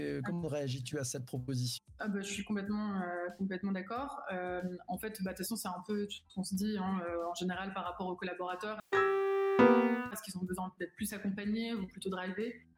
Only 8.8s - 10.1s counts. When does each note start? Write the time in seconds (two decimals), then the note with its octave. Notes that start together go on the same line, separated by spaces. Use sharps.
8.93 G4 E6 G#6 A#6
9.59 A#3 B3